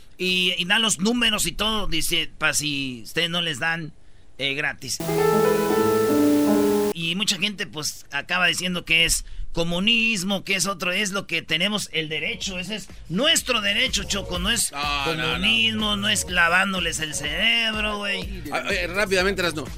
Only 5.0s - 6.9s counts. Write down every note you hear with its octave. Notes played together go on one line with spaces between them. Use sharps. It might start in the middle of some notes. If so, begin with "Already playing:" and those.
Already playing: E3
G#4
A4
G#3
B4
A2 A4
D4
G#3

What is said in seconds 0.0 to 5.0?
y, da los números y todo, dice, para si ustedes no les dan eh, gratis.